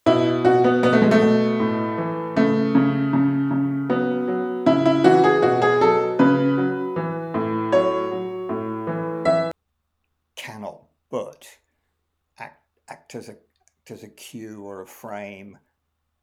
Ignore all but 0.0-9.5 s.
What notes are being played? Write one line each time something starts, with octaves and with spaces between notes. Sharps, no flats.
B2 E4
B2 F#4
B3
B2 B3
A3
G#3
A3
B2
A2
E3
C#3 A3
C#3
C#3
C#3
F#3 B3
F#3
C#3 E4
E4
E3 F#4
G#4
B2 F#4
G#4
F#3 A4
C#3 B4
F#3
E3
A2
F#3 C#5
F#3
A2
E3
E3 E5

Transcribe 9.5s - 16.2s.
cannot but act, act as a act as a cue or a frame